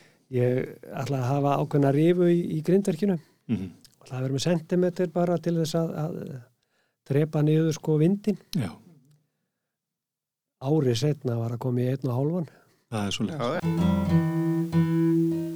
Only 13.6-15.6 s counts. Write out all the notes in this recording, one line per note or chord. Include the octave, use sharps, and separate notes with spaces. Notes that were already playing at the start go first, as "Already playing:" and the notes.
E3 A4
F2 D#3 G3
D#3 E3
E3
D#4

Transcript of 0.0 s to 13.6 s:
ég ætla að hafa ákveðna rifu í, í grindverkinu. Mm ætla að vera með sentimeter bara til þess að, að drepa niður sko vindin já, árið setna var að koma í einn og hálfan. Það er svo Já, leið já.